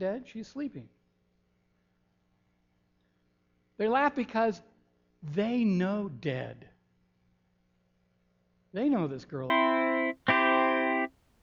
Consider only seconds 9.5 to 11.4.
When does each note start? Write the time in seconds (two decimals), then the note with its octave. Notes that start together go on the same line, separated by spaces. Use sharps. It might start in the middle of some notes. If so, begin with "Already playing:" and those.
Already playing: C4 E4 C5
10.28 C4 E4 G4 C5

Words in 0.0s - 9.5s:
dead, she's sleeping. They laugh because they know dead. They know this girl